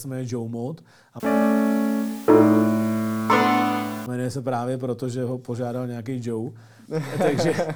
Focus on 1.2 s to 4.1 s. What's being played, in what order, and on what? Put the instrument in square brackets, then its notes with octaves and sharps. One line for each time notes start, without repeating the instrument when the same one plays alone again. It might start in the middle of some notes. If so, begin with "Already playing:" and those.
[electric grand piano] A3 C#4 D5
[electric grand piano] A2 D5 [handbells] D#4 F4 A4
[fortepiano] B3 D4 A4 [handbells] A#5 C6 E6